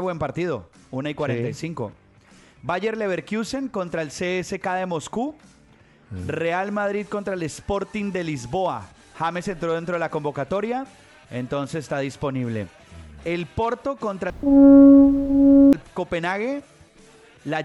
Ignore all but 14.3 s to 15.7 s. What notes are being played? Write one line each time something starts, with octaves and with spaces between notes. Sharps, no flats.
C#4
C#4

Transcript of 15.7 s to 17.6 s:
el Copenhague. La